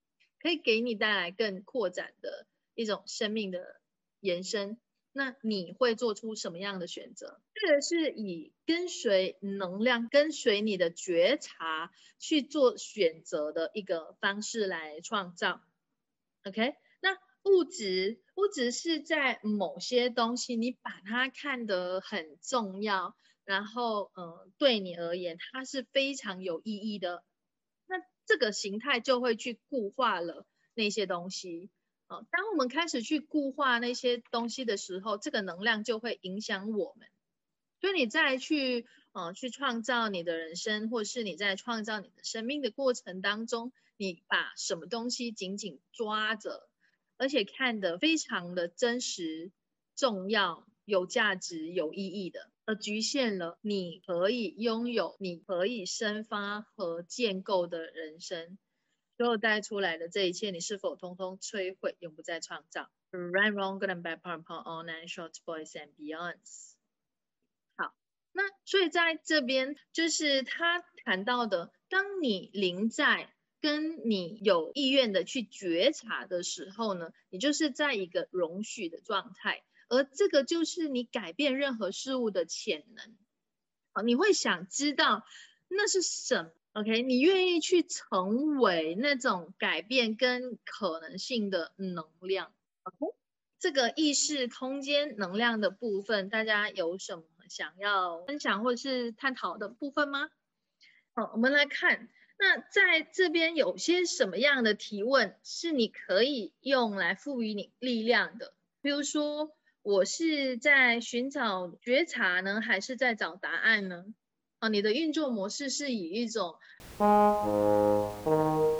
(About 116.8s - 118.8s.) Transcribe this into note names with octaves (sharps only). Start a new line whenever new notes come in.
G#3
G#2
D#3